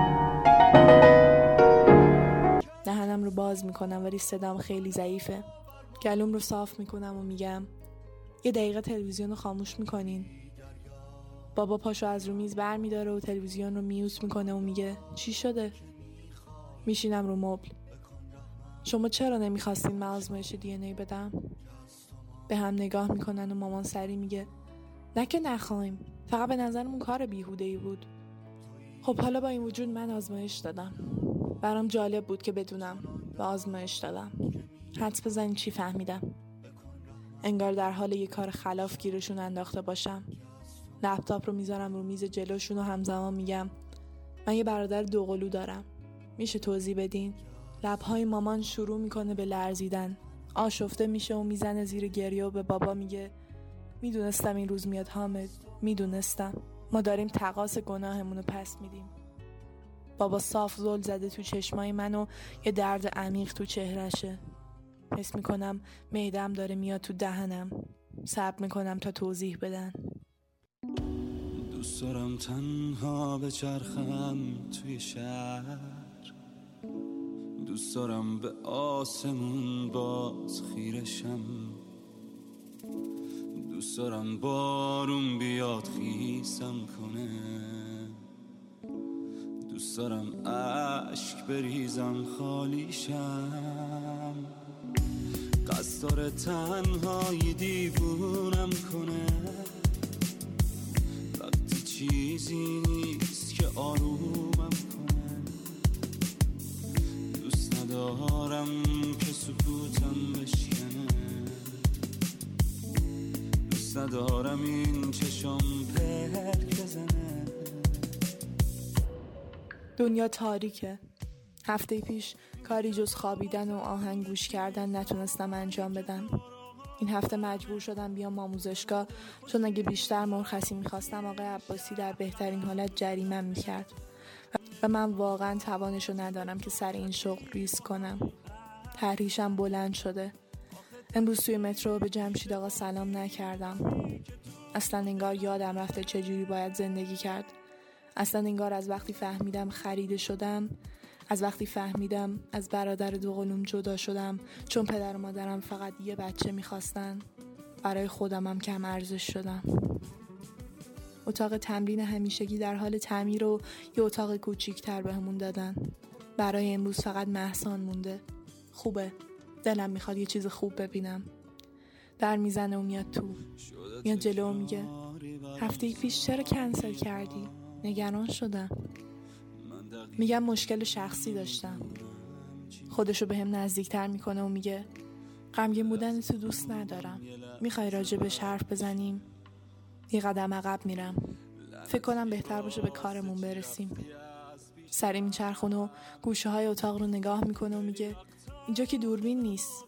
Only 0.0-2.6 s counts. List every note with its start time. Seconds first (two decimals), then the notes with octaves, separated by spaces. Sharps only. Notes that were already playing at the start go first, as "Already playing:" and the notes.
Already playing: D#2 D3 F#3 F#5 G#5 A#5
0.45 F5 G#5
0.60 F#5 A#5
0.74 F2 D3 F3 B3 D#5 F#5
0.88 B4 D#5
1.02 B4 D#5
1.58 F#4 A#4
1.87 D2 D3 F#3 A#3 F4 G#4
2.44 F#4